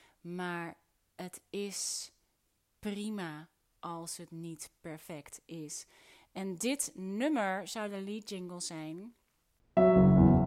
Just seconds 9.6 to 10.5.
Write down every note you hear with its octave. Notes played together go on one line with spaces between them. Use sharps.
F#3 E5
F#1
E2